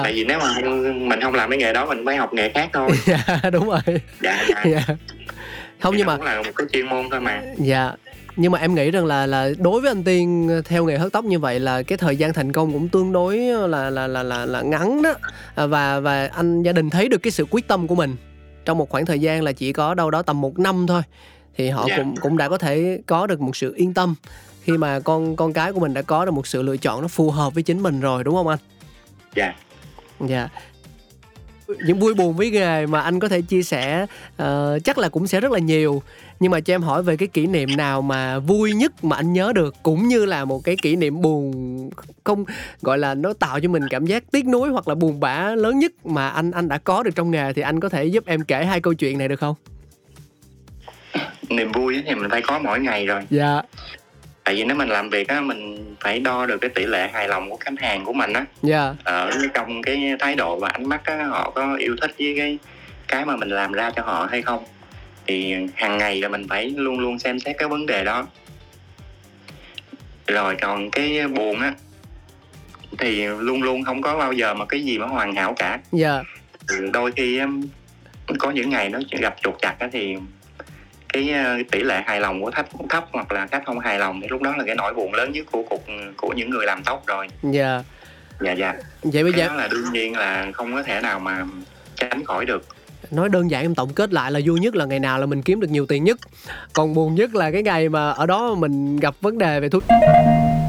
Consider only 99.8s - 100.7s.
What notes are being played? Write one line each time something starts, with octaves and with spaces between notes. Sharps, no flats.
A#3 F5
D#5
D#3
F5
A#3
D#3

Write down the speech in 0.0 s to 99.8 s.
Tại vì nếu mà không- mình không làm cái nghề đó mình phải học nghề khác thôi. Dạ đúng rồi. Dạ dạ. Dạ. Không nhưng Nó mà cũng là một cái chuyên môn thôi mà. Dạ. Nhưng mà em nghĩ rằng là là đối với anh Tiên theo nghề hớt tóc như vậy là cái thời gian thành công cũng tương đối là là là là, là ngắn đó. À, và và anh gia đình thấy được cái sự quyết tâm của mình trong một khoảng thời gian là chỉ có đâu đó tầm một năm thôi. Thì họ Dạ. cũng cũng đã có thể có được một sự yên tâm khi mà con con cái của mình đã có được một sự lựa chọn nó phù hợp với chính mình rồi đúng không anh? dạ Dạ. Những vui buồn với nghề mà anh có thể chia sẻ ờ, chắc là cũng sẽ rất là nhiều nhưng mà cho em hỏi về cái kỷ niệm nào mà vui nhất mà anh nhớ được cũng như là một cái kỷ niệm buồn không gọi là nó tạo cho mình cảm giác tiếc nuối hoặc là buồn bã lớn nhất mà anh anh đã có được trong nghề thì anh có thể giúp em kể hai câu chuyện này được không? niềm vui thì mình phải có mỗi ngày rồi Dạ. Tại vì nếu mình làm việc á mình phải đo được cái tỷ lệ hài lòng của khách hàng của mình á Dạ. ở trong cái thái độ và ánh mắt á họ có yêu thích với cái cái mà mình làm ra cho họ hay không thì hàng ngày là mình phải luôn luôn xem xét cái vấn đề đó rồi còn cái buồn á thì luôn luôn không có bao giờ mà cái gì mà hoàn hảo cả Dạ. Ừ, đôi khi có những ngày nó gặp trục trặc á thì cái ờ, tỷ lệ hài lòng của khách thấp hoặc là khách không hài lòng thì lúc đó là cái nỗi buồn lớn nhất của cuộc của những người làm tóc rồi. Dạ. dạ dạ. Vậy bây giờ đó là đương nhiên là không có thể nào mà tránh khỏi được. Nói đơn giản em tổng kết lại là vui nhất là ngày nào là mình kiếm được nhiều tiền nhất. Còn buồn nhất là cái ngày mà ở đó mình gặp vấn đề về thu